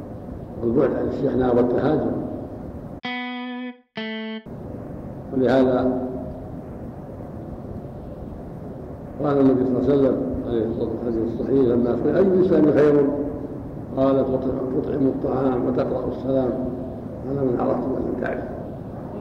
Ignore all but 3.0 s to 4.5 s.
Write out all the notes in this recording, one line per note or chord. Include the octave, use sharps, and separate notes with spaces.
B3
A3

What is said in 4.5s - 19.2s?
ولهذا قال النبي صلى الله عليه وسلم عليه الصلاة والسلام الصحيح لما سئل أي الاسلام خير؟ قال تطعم الطعام وتقرأ السلام على من عرفت ولم تعرف.